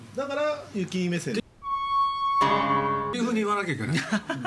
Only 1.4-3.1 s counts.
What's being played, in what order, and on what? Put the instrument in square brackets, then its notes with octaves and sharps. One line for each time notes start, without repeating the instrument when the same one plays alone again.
[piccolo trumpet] C#6
[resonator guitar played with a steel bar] G2 C#3 G#3